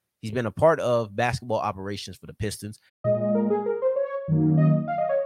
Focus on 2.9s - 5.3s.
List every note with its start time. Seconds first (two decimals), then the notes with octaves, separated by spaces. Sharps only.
3.04 A#2 G#3 D#5
3.20 D#5
3.35 A#4
3.50 G#4
3.66 A#4
3.82 C5
3.96 C#5
4.28 F#2 D#3 F#3 A#3
4.57 D#5
4.88 F5
4.98 D#5
5.09 C#5